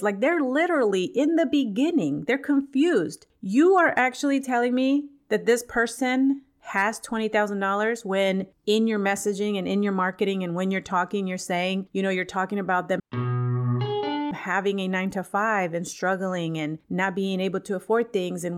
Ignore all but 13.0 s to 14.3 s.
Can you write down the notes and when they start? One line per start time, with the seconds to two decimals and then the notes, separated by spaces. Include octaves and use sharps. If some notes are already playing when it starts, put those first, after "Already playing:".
13.13 B2
13.81 G#4
14.03 D4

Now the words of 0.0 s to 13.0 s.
Like they're literally in the beginning, they're confused. You are actually telling me that this person has $20,000 when in your messaging and in your marketing and when you're talking, you're saying, you know, you're talking about them